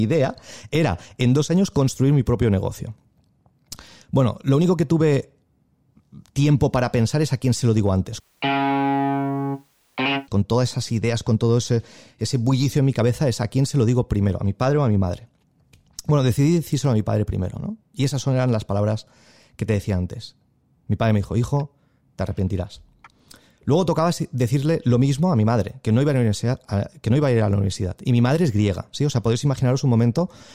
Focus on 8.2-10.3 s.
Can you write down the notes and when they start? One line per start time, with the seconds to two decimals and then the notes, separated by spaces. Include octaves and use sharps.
8.44 C#3
9.99 C3
10.05 C#3